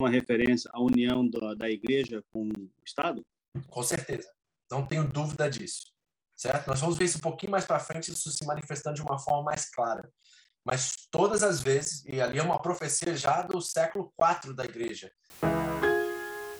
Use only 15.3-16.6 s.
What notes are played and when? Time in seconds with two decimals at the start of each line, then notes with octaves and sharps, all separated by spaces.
15.43 C#2 E3
15.82 F4 G#4 G#6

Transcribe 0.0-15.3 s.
uma referência à união da, da igreja com o Estado? Com certeza. Não tenho dúvida disso. Certo? Nós vamos ver isso um pouquinho mais para frente, isso se manifestando de uma forma mais clara mas todas as vezes, e ali é uma profecia já do século IV da igreja.